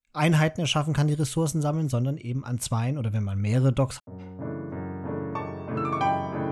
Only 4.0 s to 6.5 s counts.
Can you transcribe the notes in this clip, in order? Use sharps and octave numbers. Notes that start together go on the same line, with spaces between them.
F#2
C#3 E3 A3 D4
F#2
C#3 E3 A3 D4
F#2 A5 C#6
C#3 E3 A3 D4
E6
D6
C#6
F#2 G5 B5
C#3 E3 A3 D4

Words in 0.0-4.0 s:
Einheiten erschaffen kann, die Ressourcen sammeln, sondern eben an zweien oder wenn man mehrere Docks